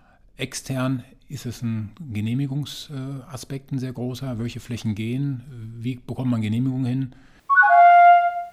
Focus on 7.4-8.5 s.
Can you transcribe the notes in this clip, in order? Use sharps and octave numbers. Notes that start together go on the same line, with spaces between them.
C#6
F#6
G#5
F5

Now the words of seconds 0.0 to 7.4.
Extern ist es ein Genehmigungsaspekt ein sehr großer. Welche Flächen gehen? Wie bekommt man Genehmigungen hin?